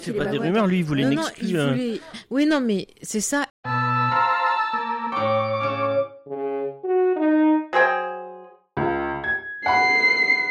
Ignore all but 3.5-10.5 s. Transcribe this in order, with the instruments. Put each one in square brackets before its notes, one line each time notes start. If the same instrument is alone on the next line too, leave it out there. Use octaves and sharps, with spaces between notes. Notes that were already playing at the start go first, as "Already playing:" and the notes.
[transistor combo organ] B2 [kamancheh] A5 E6
[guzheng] A#4 F#5 [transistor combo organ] C5 F5 A#5
[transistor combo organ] A#3
[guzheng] A2 G5 [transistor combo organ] C#5 [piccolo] D6
[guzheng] C#3 C#4
[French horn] C#3
F#4
D#4
[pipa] F#3 G#4 C5 G5
[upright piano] C#2
G#6
[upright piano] F#5 B5 [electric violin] C7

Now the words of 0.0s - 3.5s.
C'est pas des rumeurs, lui, il voulait non, une non, il euh. voulait... Oui, non, mais c'est ça.